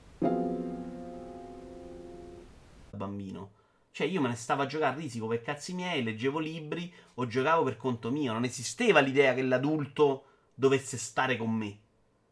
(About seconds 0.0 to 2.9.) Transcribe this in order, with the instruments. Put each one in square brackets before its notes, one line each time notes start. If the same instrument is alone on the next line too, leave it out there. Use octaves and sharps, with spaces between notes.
[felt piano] F3 F#3 B3 C4 G#4 F5